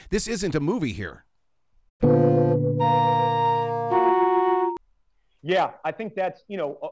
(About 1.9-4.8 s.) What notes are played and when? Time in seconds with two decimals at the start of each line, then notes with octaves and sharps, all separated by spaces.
2.03 A#2 D3 F3 B3 B4
2.81 A#3 A#5
3.91 F4 F#4 A#5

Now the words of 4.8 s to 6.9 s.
Yeah, I think that's you know